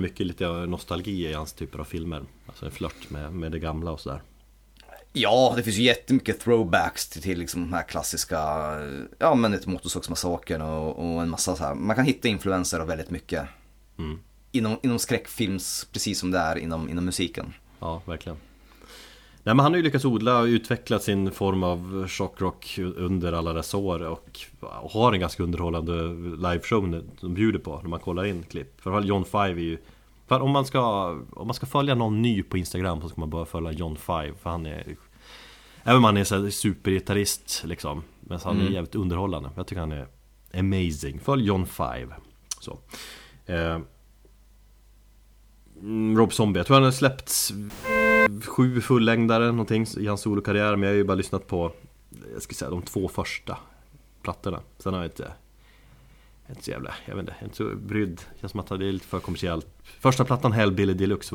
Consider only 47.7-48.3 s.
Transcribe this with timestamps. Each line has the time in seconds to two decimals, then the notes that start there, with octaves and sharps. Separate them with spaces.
47.87 A3 C5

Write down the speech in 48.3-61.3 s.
sju fullängdare någonting i hans solokarriär Men jag har ju bara lyssnat på, jag ska säga de två första plattorna. Sen har jag inte, inte så jävla, jag vet inte, jag är inte så brydd. Känns som att det är lite för kommersiellt. Första plattan Hellbilly Deluxe